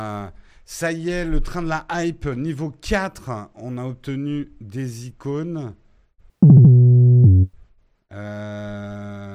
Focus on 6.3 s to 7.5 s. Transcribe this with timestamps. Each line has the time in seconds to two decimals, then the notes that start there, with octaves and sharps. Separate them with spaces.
6.42 C#3
6.50 B2
6.57 A#2
6.65 B2
7.24 F#2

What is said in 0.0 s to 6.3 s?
ça y est, le train de la hype niveau 4, on a obtenu des icônes.